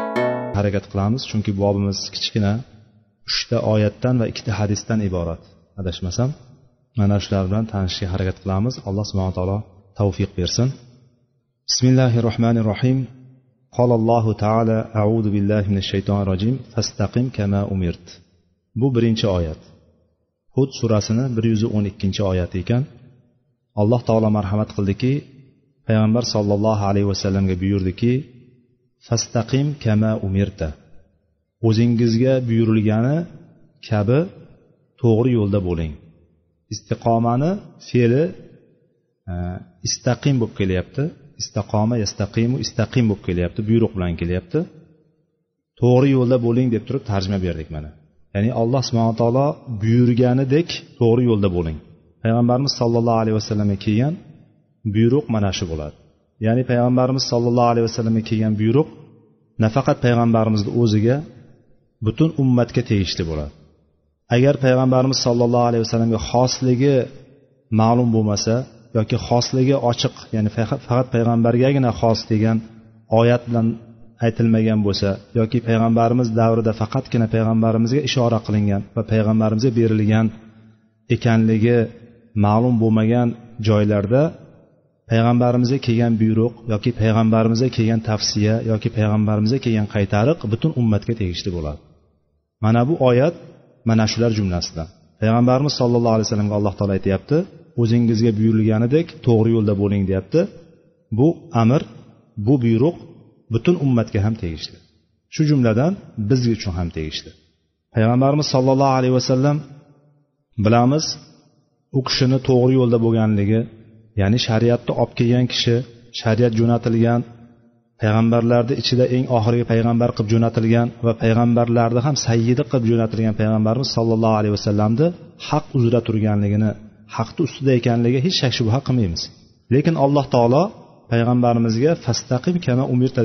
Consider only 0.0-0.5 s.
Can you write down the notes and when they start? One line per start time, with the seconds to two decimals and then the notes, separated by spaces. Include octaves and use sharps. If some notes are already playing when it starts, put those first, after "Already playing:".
Already playing: A3 C#4 B4
0.16 B2 F#4 A4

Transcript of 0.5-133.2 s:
harakat qilamiz chunki bobimiz kichkina uchta oyatdan va ikkita hadisdan iborat. Adashmasam mana shular bilan tanishishga harakat qilamiz. Alloh subhana taolo tavfiq bersin بسم الله الرحمن الرحيم قال الله تعالى أعوذ بالله من الشيطان الرجيم فاستقم كما أمرت bu birinchi oyat hud surasini bir yuz o'n ikkinchi oyati ekan alloh taolo marhamat qildiki payg'ambar sollallohu alayhi vasallamga buyurdiki fastaqim kama umirta o'zingizga buyurilgani kabi to'g'ri yo'lda bo'ling istiqomani fe'li istaqim bo'lib kelyapti. Istaqoma yastaqimu istaqim bo'lib kelyapti. Buyruq bilan kelyapti. To'g'ri yo'lda bo'ling deb turib tarjima berdik mana. Ya'ni alloh subhana taolo buyurganidek to'g'ri yo'lda bo'ling. Payg'ambarimiz sollallohu alayhi vasallamga kelgan buyruq mana shu bo'ladi. Ya'ni payg'ambarimiz sollallohu alayhi vasallamga kelgan buyruq nafaqat payg'ambarimizni o'ziga butun ummatga tegishli bo'ladi. Agar payg'ambarimiz sollallohu alayhi vasallamga xosligi ma'lum bo'lmasa yoki xosligi ochiq ya'ni faqat payg'ambargagina xos degan oyat bilan aytilmagan bo'lsa yoki payg'ambarimiz davrida faqatgina payg'ambarimizga ishora qilingan va payg'ambarimizga berilgan ekanligi ma'lum bo'lmagan joylarda payg'ambarimizga kelgan buyruq yoki payg'ambarimizga kelgan tavsiya yoki payg'ambarimizga kelgan qaytariq butun ummatga tegishli bo'ladi. Mana bu oyat mana shular jumlasidan. Payg'ambarimiz sollallohu alayhi vasallamga alloh taolo aytyapti o'zingizga buyurilganidek to'g'ri yo'lda bo'ling deyapti. Bu amr bu buyruq butun ummatga ham tegishli. Shu jumladan biz uchun ham tegishli. Payg'ambarimiz sollallohu alayhi vasallam bilamiz u kishini to'g'ri yo'lda bo'lganligi ya'ni shariatni olib kelgan kishi shariat jo'natilgan payg'ambarlarni ichida eng oxirgi payg'ambar qilib jo'natilgan va payg'ambarlarni ham sayyidi qilib jo'natilgan payg'ambarimiz sollallohu alayhi vasallamni haq uzra turganligini haqni ustida ekanligiga hech shak shubha qilmaymiz. Lekin alloh taolo payg'ambarimizga fastaqim kana umirta